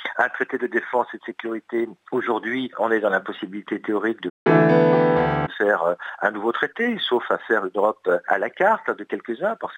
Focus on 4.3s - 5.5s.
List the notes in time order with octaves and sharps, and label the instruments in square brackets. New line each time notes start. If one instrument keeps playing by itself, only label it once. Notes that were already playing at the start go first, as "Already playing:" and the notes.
[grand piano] D3 [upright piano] E3 A3
[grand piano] B3
G4
D2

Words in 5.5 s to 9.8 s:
faire un nouveau traité, sauf à faire une Europe à la carte de quelques-uns, parce